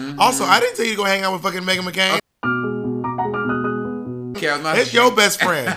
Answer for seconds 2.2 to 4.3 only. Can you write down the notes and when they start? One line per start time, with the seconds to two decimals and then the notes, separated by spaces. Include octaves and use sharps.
2.43 B2 D6 F6
2.63 G#3
2.84 B2
3.04 B2 A#5 D6
3.18 F#5 A#5
3.24 G#3
3.34 D6 F6
3.44 B2 D#6 F#6
3.64 G#3 D#6 F#6
3.85 B3
4.05 B2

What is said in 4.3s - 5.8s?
Okay, I'm not- That's your best friend.